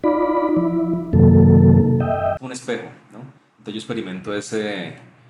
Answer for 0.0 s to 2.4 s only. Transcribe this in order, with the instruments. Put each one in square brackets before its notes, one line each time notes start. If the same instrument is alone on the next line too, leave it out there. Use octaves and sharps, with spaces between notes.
[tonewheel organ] D#4 F4 D5 B5
F3 E4
F#2 C3 D#3 F#3 A#3 A4
D#5 E5 G5